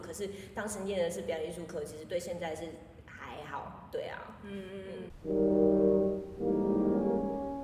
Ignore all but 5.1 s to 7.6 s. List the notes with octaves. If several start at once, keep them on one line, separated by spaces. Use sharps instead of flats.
F#2 D#3 G3
A1 G#2 D#3 G3 A#3
C#4